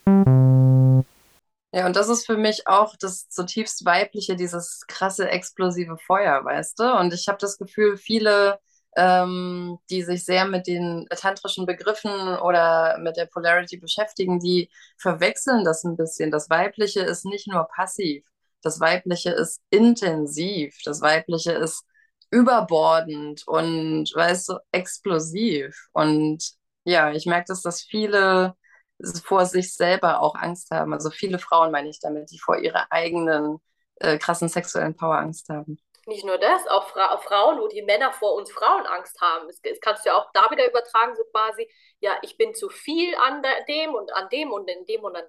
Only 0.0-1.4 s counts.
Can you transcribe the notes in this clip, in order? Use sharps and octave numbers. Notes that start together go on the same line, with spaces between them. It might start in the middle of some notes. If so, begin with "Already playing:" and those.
G3
C3